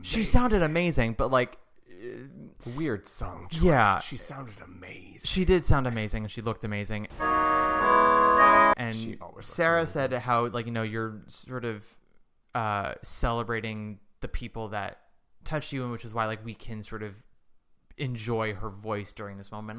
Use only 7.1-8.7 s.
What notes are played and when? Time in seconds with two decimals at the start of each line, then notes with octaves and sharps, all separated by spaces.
7.19 F#3 A#3 D#4 C#5
7.79 G#3 B3 E4
8.38 G#3 C#4 E4 D#5
8.53 D#5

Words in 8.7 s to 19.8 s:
And She always Sarah amazing. said how like you know you're sort of uh, celebrating the people that touch you, and which is why like we can sort of enjoy her voice during this moment.